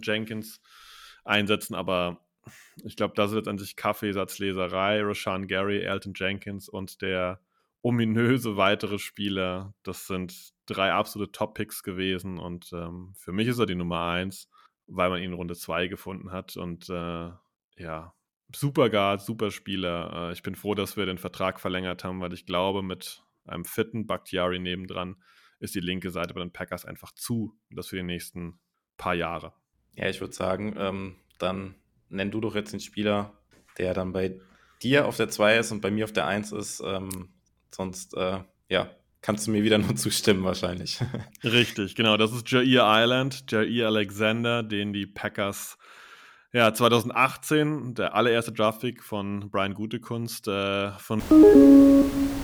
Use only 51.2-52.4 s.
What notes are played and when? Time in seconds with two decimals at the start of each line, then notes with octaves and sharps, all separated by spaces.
51.31 D#4
51.43 G#4
51.55 C#4